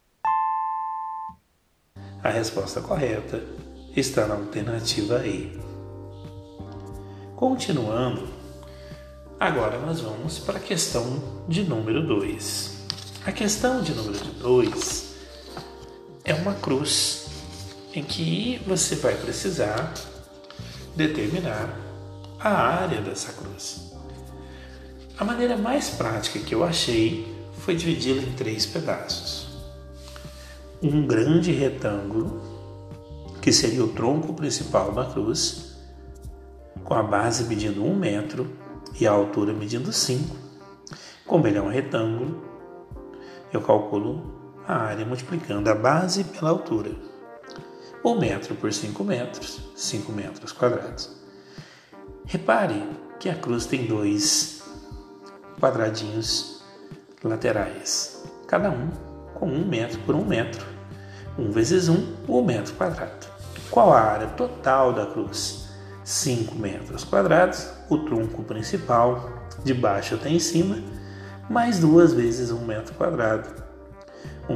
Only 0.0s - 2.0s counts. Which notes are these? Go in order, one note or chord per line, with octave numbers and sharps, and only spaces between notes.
A5 C6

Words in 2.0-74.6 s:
A resposta correta está na alternativa E. Continuando, agora nós vamos para a questão de número 2. A questão de número 2 é uma cruz em que você vai precisar determinar a área dessa cruz. A maneira mais prática que eu achei foi dividi-la em três pedaços. Um grande retângulo, que seria o tronco principal da cruz, com a base medindo um metro e a altura medindo cinco. Como ele é um retângulo, eu calculo a área multiplicando a base pela altura. Um metro por 5 metros, 5 metros quadrados. Repare que a cruz tem dois quadradinhos laterais, cada um com um metro por um metro. um vezes um, um metro quadrado. Qual a área total da cruz? 5 metros quadrados, o tronco principal, de baixo até em cima, mais duas vezes um metro quadrado. Um